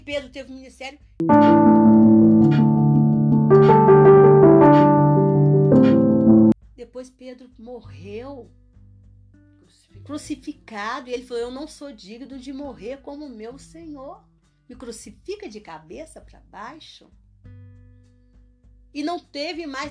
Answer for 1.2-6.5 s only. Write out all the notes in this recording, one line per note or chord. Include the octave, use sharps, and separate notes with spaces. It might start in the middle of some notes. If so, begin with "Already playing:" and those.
Already playing: E3
A2 D4
E3
A3
A2
A2
E3
D3
A3
D3
A3
D3
A3
D3 G4
G3 A4
D3 G4
G3 G4
D3 A4
G3 E4
D3 D4
G3
D3
G3
D3
G3
A2 C4
E3
A3
A2